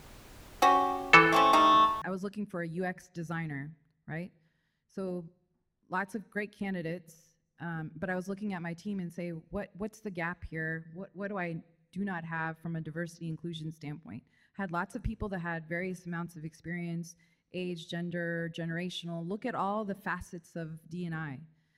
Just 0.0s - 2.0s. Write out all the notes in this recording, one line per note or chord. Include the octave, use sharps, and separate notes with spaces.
C#4 F#4 G4
E3 A4
A3 C4 C#4
G3 A3 D#4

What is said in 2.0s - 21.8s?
I was looking for a UX designer, right? So lots of great candidates, um, but I was looking at my team and say, what what's the gap here? What what do I do not have from a diversity inclusion standpoint? Had lots of people that had various amounts of experience, age, gender, generational. Look at all the facets of D&I.